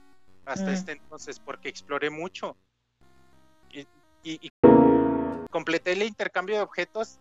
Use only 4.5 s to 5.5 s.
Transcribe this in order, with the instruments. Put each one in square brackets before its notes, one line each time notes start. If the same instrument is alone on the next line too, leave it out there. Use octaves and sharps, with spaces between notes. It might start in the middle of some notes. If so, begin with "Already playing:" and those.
[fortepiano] E2 C#3 E3 A#3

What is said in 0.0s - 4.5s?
Hasta mm. este entonces, porque exploré mucho y,